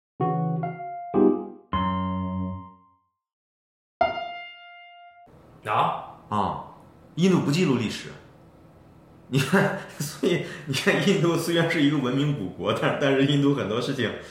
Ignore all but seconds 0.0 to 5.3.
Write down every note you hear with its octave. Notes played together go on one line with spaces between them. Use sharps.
C#3 E3 F#4
F5
G3 B3 D#4 F4 G4 G#4
F#2 A#5 C6
F5